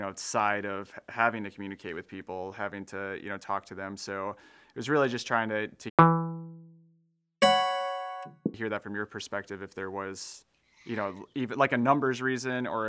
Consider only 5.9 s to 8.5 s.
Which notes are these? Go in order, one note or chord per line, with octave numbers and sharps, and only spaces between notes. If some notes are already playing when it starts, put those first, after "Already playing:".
E3
C#5 F#5 B5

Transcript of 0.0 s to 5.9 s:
know side of having to communicate with people having to you know talk to them. So it was really just trying to to